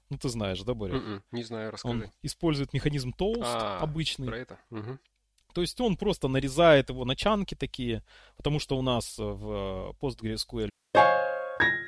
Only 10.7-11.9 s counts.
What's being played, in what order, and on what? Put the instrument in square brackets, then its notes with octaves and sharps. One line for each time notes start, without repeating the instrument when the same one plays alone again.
[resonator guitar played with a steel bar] C5 C#5 F5 [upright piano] D#5 G#5
[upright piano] G#6 A#6